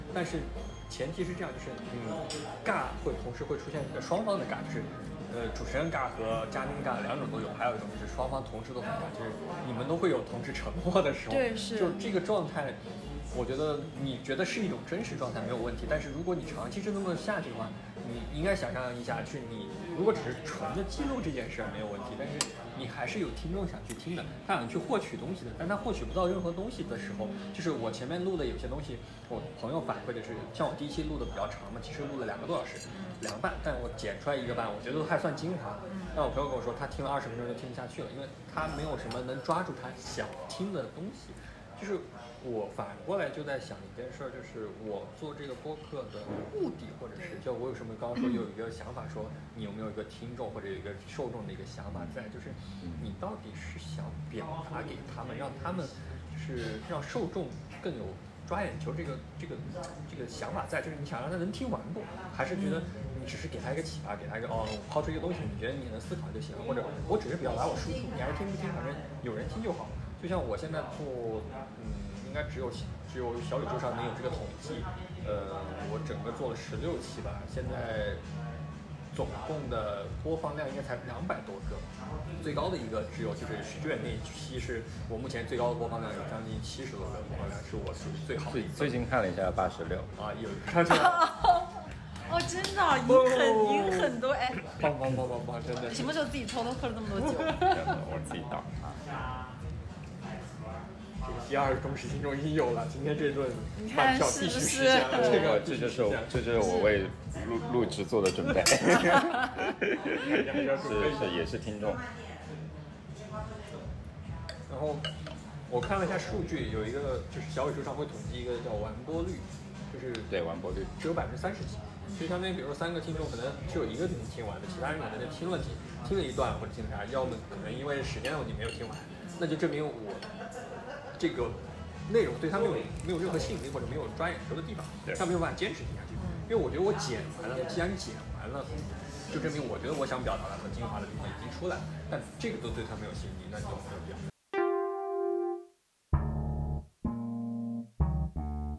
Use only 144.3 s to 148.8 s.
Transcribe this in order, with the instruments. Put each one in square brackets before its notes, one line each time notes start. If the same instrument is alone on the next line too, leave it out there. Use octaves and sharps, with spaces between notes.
[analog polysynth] F4 G4
[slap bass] D1 D2 G#2 C#3
A#2 G#3
C#2 D#3 F#3
D2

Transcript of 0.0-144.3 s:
但是前提是这样，就是嗯，尬会同时会出现一个双方的尬，就是。呃，主持人尬和嘉宾尬两种都有，还有一种就是双方同时都很尬，就是你们都会有同时沉默的时候。对，是。就这个状态，我觉得你觉得是一种真实状态没有问题，但是如果你长期是这么下去的话，你应该想象一下，去你如果只是纯的记录这件事没有问题，但是你还是有听众想去听的，他想去获取东西的，但他获取不到任何东西的时候，就是我前面录的有些东西，我朋友反馈的是，像我第一期录的比较长嘛，其实录了两个多小时。两个半，但我剪出来一个半，我觉得都还算精华。但我朋友跟我说，他听了二十分钟就听不下去了，因为他没有什么能抓住他想听的东西。就是我反过来就在想一件事儿，就是我做这个播客的目的，或者是就我有什么刚刚说有一个想法，说你有没有一个听众或者有一个受众的一个想法在，就是你到底是想表达给他们，让他们就是让受众更有。抓眼球这个这个这个想法在，就是你想让他能听完不？还是觉得你只是给他一个启发，给他一个哦，我抛出一个东西，你觉得你能思考就行了，或者我只是表达我输出，你爱听不听，反正有人听就好。就像我现在做，嗯。应该只有只有小宇宙上能有这个统计。呃，我整个做了十六期吧，现在总共的播放量应该才两百多个，最高的一个只有就是许愿那一期是我目前最高的播放量有将近七十多个播放量，是我属于最好的最一次。最近看了一下八十六，啊，有上去了，哦，真的赢很赢很多哎！棒棒棒棒棒，真的是什么时候自己偷偷喝了这么多酒？真 的我自己倒。这个第二忠实听众已经有了，今天这顿饭票必须实现了，这这个个这就是我这就是我为录录制做的准备， 是是也是听众，然后我看了一下数据，有一个就是小宇宙上会统计一个叫完播率，就是对完播率。只有百分之三十几，就相当于比如说三个听众可能只有一个能听完的，其他人可能就听了几听了一段或者听了啥，要么可能因为时间的问题没有听完，那就证明我这个内容对他没有没有任何吸引力或者没有抓眼球的地方对，他没有办法坚持听下去。因为我觉得我剪完了，既然剪完了，就证明我觉得我想表达的和精华的地方已经出来了，但这个都对他没有吸引力，那就没有必要。